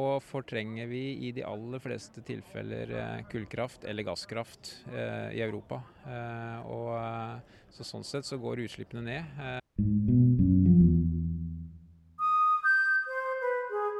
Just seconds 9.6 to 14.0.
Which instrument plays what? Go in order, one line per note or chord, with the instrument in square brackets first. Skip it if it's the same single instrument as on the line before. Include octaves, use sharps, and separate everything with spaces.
[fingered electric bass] G#2
B2
F#2
F3
E2
[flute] D#6
G6
C5
B4
G#4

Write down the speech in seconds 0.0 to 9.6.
fortrenger vi i de aller fleste tilfeller eh, kullkraft eller gasskraft eh, i Europa. Og, så sånn sett så går utslippene ned.